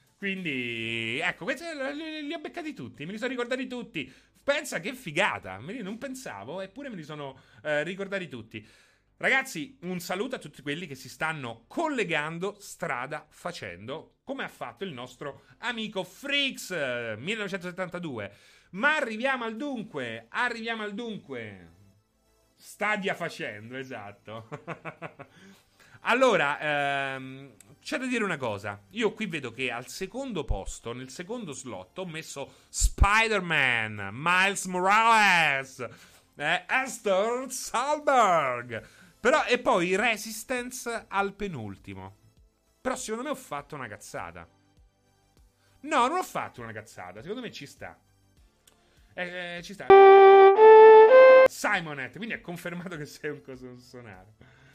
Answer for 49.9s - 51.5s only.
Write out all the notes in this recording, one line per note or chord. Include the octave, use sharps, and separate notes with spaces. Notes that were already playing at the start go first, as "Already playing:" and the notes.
Already playing: G4
A4
C5